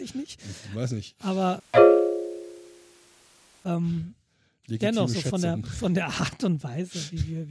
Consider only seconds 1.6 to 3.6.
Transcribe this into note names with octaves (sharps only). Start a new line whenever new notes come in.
F4 G#4 C5 C#5 D#5 F5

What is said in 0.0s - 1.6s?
ich nicht. Ich weiß nicht. Aber